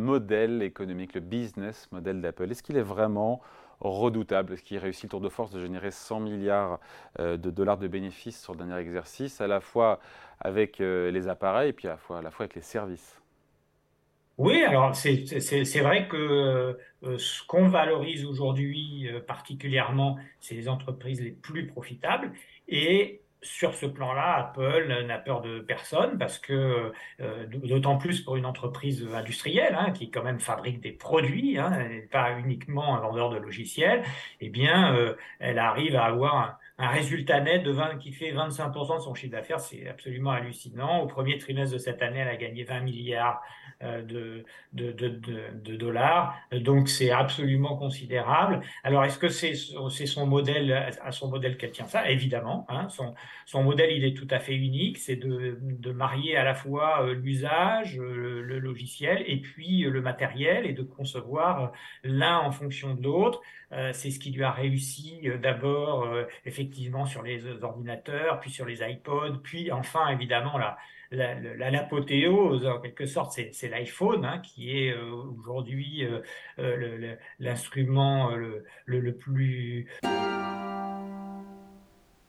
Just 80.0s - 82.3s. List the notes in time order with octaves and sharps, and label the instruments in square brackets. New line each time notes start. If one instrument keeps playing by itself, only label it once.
[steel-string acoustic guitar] G3 E4 G4 F5 G5 A#5